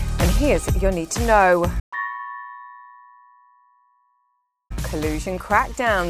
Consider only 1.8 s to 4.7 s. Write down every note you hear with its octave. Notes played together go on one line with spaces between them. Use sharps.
B5 C#6 A6 A#6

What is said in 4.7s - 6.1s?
Collusion crackdown.